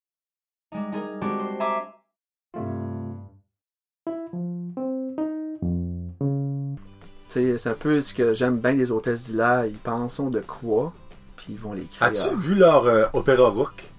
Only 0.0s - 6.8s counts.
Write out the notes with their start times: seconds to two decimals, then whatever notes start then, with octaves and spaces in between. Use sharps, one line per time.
0.72 G3 G#3 D#4
0.92 D#4 G#4 A#4
1.22 G#3 C4 D4 F#4 G4
1.39 C5
1.60 E5 G#5 A#5 C6 D6
2.54 G2 C3 A3 F4
4.07 E4
4.33 F3
4.77 C4
5.18 D#4
5.62 F2
6.21 C#3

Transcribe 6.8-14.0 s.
C'est un peu ce que j'aime bien des hôtesses d'Hilaire. Ils pensent de quoi, puis ils vont l'écrire. As-tu vu leur euh, opéra rock?